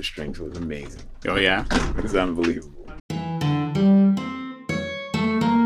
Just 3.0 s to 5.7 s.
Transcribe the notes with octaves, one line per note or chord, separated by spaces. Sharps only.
E3
D3
G3
C4
C#5
A3
A#3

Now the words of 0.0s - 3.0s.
strings. It was amazing. Oh yeah. It was unbelievable.